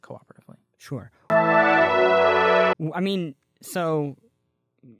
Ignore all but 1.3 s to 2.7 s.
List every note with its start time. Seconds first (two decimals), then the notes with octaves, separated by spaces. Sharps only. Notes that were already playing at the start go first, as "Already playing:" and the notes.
Already playing: A2 E3 E5 A5
1.46 D5 F#5
1.74 F#2 F#3 B4 E5
2.17 A4 D5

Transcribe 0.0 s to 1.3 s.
cooperatively. Sure.